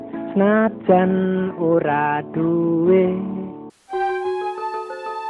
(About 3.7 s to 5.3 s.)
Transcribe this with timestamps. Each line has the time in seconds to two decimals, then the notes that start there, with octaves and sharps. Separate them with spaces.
3.92 F#4 G5
4.09 F#4
4.25 F#4 G#5
4.41 A4
4.58 A4 A5
4.74 A4
4.90 C5 A5
5.06 A4